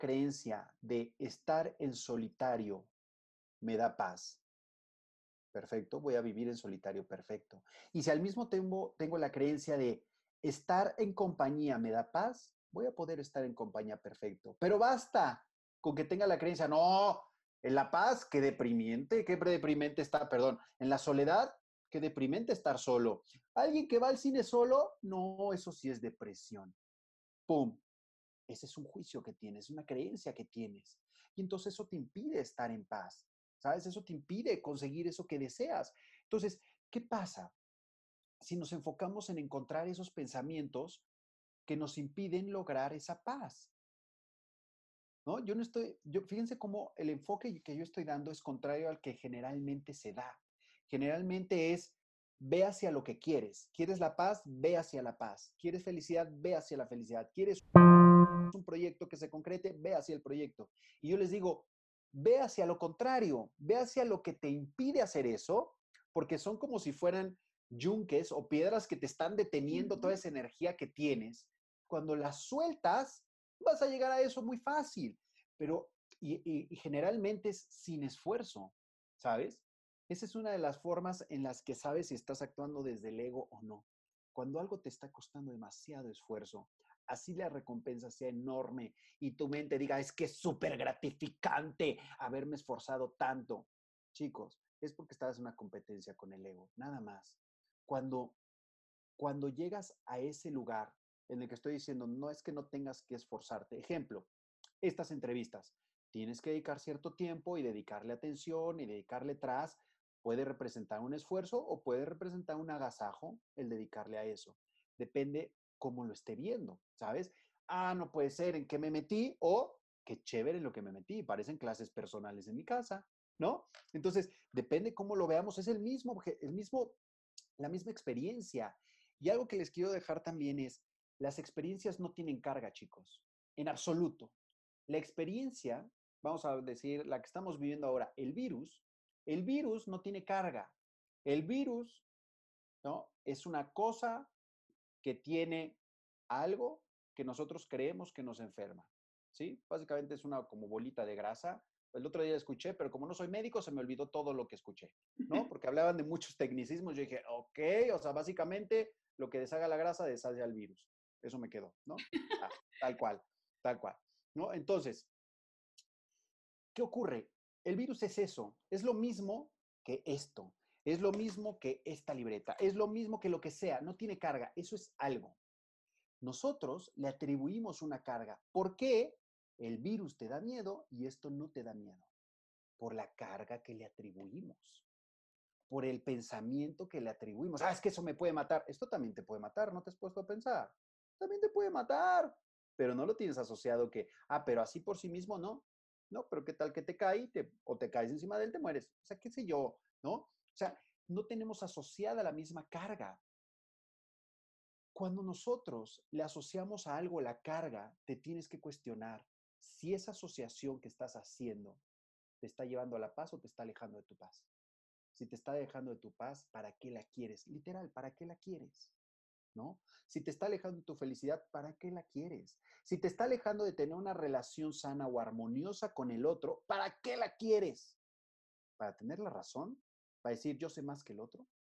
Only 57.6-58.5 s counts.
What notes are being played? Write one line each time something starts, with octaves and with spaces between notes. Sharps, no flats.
F3